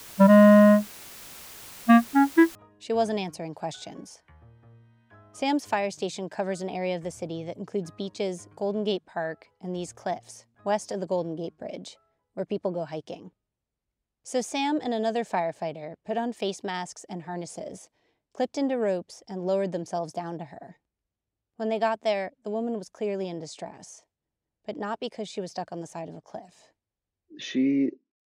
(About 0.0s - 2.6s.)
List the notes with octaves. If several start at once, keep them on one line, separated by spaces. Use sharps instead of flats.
G3
G#3
A#3
C#4
E4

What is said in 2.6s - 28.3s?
She wasn't answering questions. Sam's fire station covers an area of the city that includes beaches, Golden Gate Park, and these cliffs, west of the Golden Gate Bridge, where people go hiking. So Sam and another firefighter put on face masks and harnesses, clipped into ropes, and lowered themselves down to her. When they got there, the woman was clearly in distress, but not because she was stuck on the side of a cliff. She,